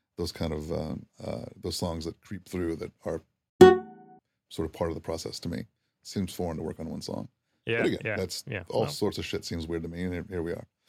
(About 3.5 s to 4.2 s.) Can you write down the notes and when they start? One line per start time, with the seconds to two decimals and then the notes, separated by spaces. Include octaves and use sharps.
3.61 F#4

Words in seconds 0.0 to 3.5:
those kind of uh, uh, those songs that creep through that are